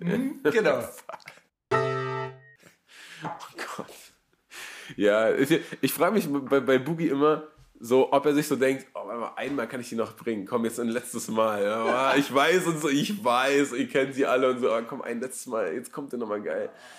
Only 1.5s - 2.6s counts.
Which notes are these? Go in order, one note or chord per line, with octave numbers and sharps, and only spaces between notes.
C3 A4 E5 D#6 E6 A#6